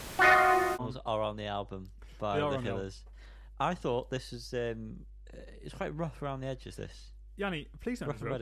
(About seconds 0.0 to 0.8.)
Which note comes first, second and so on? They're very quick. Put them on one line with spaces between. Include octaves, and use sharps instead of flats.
F#4 F4 D#5